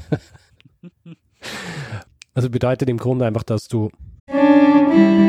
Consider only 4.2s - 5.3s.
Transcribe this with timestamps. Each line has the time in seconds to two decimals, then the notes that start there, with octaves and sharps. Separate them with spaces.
4.30 C#4 D4
4.90 G3 E4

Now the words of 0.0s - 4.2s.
also bedeutet im Grunde einfach, dass du